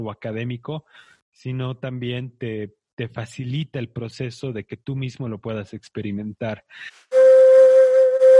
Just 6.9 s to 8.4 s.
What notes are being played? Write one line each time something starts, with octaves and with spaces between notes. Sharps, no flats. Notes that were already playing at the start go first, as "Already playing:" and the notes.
C5
C5